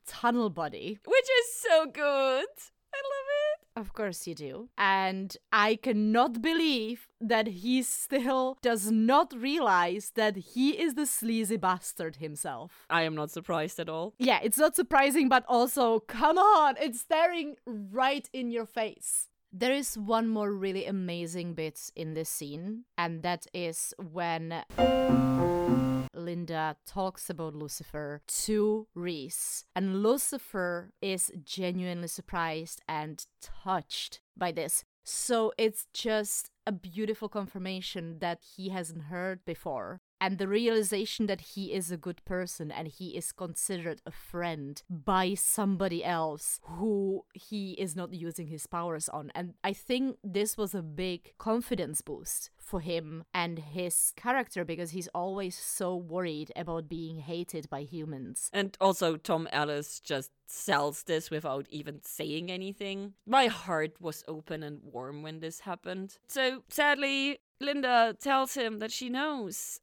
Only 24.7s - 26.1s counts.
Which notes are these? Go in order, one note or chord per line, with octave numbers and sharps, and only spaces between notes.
C4 F5
C3
F3
C3